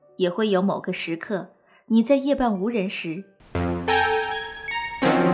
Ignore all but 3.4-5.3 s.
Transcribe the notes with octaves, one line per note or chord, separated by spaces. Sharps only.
F2
A4 G5 G#5 A#5 G6
G#6
A#5 C#7
D#3 F3 F#3 C4 C#4